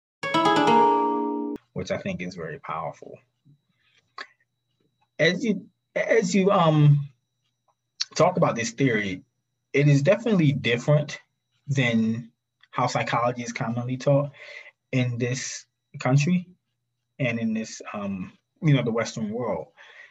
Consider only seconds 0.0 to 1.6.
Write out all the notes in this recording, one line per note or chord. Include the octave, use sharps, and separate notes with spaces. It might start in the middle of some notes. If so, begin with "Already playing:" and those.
C#5
E4
G#4
D4
A#3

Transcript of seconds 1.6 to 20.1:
which I think is very powerful. As you as you um talk about this theory, it is definitely different than how psychology is commonly taught in this country and in this um, you know the Western world.